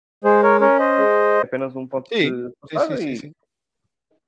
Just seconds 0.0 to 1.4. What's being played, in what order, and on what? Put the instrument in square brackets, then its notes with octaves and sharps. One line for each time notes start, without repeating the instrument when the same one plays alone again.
[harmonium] G#3 [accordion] G#4 C5
[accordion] A#4 C#5
[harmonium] C#4 [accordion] A#4 C#5
[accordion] C5 D#5
[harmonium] G#3